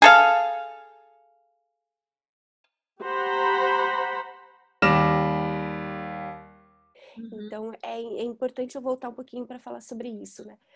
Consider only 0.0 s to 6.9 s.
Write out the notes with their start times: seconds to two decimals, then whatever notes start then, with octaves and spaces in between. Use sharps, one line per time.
0.02 G#4 A4 F5
3.02 G4 C5 F#5 A#5 B5
4.82 D#2 G3 D6 F6 A#6 E7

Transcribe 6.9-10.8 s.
Uhum. Então é, é, importante eu voltar um pouquinho para falar sobre isso, né?